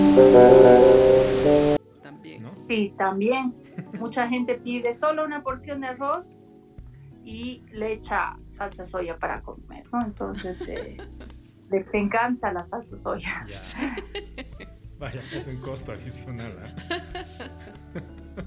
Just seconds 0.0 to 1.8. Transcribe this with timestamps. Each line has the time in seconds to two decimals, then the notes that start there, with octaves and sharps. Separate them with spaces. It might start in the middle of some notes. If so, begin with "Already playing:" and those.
Already playing: G3 D4 F#4
0.17 C3
0.33 B2
0.49 C3
0.64 B2
0.81 C3
1.45 D3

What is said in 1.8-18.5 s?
también. ¿no? Sí, también. Mucha gente pide solo una porción de arroz y le echa salsa soya para comer, ¿no? Entonces eh, les encanta la salsa soya. Vaya, es un costo adicional. ¿eh?